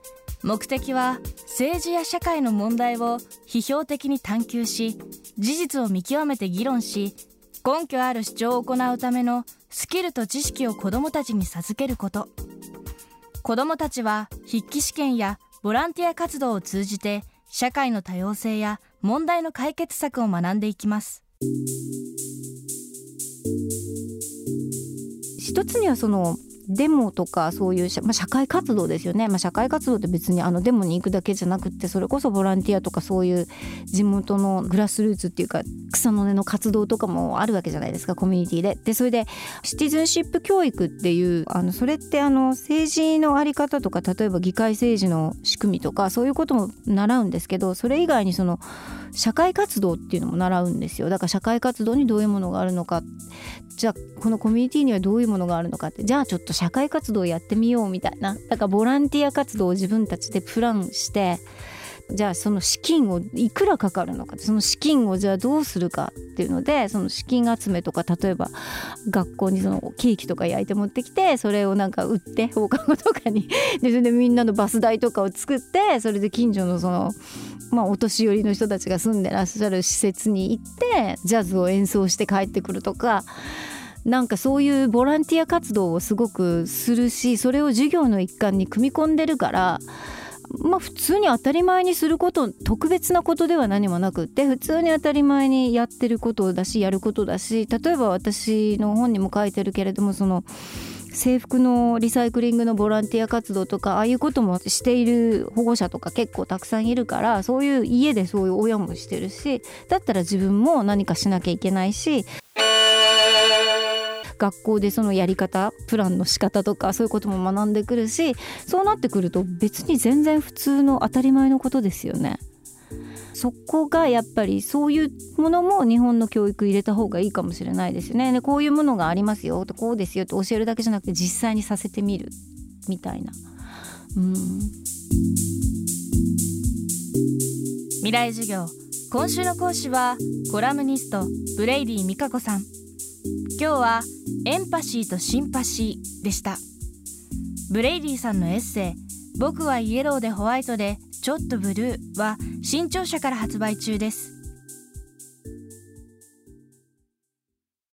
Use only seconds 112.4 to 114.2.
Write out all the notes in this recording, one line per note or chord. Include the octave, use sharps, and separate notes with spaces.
A3 F#6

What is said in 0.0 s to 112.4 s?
目的は政治や社会の問題を批評的に探求し、事実を見極めて議論し、根拠ある主張を行うためのスキルと知識を子供たちに授けること。子供たちは筆記試験やボランティア活動を通じて社会の多様性や問題の解決策を学んでいきます。一つにはそのデモとかそういう、まあ、社会活動ですよね、まあ、社会活動って別にあのデモに行くだけじゃなくてそれこそボランティアとかそういう地元のグラスルーツっていうか草の根の活動とかもあるわけじゃないですかコミュニティで。でそれでシティズンシップ教育っていうあのそれってあの政治の在り方とか例えば議会政治の仕組みとかそういうことも習うんですけどそれ以外にその社会活動っていうのも習うんですよ。だから社会活動にどういうものがあるのか。じゃあこのコミュニティにはどういうものがあるのかって。じゃあちょっと社会活動やってみようみたいな。だからボランティア活動を自分たちでプランしてじゃあその資金をいくらかかるのか。その資金をじゃあどうするかっていうのでその資金集めとか例えば学校にそのケーキとか焼いて持ってきてそれをなんか売って放課後とかにでそれでみんなのバス代とかを作ってそれで近所のそのまあ、お年寄りの人たちが住んでらっしゃる施設に行ってジャズを演奏して帰ってくるとかなんかそういうボランティア活動をすごくするしそれを授業の一環に組み込んでるからまあ普通に当たり前にすること特別なことでは何もなくって普通に当たり前にやってることだしやることだし例えば私の本にも書いてるけれどもその制服のリサイクリングのボランティア活動とかああいうこともしている保護者とか結構たくさんいるからそういう家でそういう親もしてるしだったら自分も何かしなきゃいけないし